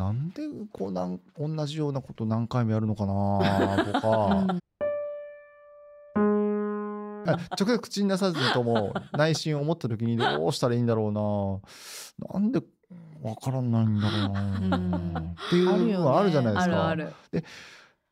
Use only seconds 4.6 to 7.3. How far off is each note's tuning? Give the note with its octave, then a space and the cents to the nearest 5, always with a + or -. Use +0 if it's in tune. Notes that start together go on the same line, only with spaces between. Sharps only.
D5 -5
G#3 +5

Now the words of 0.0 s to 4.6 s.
なんでこうなん同じようなこと何回もやるのかなとか、うん。